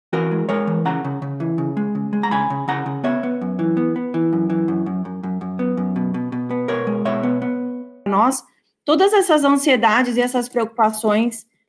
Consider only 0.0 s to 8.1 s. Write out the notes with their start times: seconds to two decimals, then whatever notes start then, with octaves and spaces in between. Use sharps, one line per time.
0.13 E3 F#4 A#4
0.31 G#3
0.49 G#3 A#4 C#5
0.67 E3
0.85 C#3 F#5 A#5
1.04 C#3
1.22 C#3
1.40 E3
1.58 C#3
1.77 G#3
1.95 C#3
2.13 G#3
2.23 A#5
2.31 C#3 G#5 B5
2.50 C#3
2.68 C#3 F#5 A#5
2.86 C#3
3.04 B3 C#5 E5
3.23 B3
3.41 F#2
3.59 E3
3.77 B3
3.96 B3
4.14 E3
4.33 F#2
4.50 E3
4.68 F#2
4.86 F#2
5.05 F#2
5.23 F#2
5.41 F#2
5.59 B3
5.77 F#2
5.96 B2
6.14 B2
6.32 B2
6.51 B3
6.68 B2 A#4 C#5
6.87 G#3
7.05 B2 C#5 E5
7.23 B3
7.42 B3